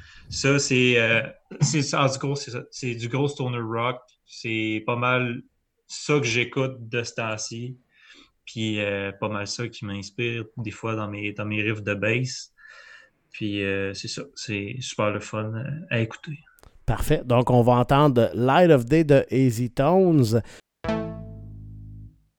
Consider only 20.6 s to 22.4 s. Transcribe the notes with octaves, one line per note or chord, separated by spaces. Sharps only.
G#1 E3 A3